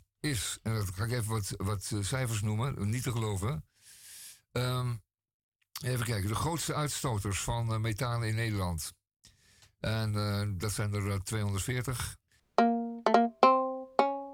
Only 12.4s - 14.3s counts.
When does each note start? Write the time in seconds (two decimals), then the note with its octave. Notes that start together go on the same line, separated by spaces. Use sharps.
12.58 A#3
13.06 A3
13.14 A#3
13.43 C4
13.99 C#4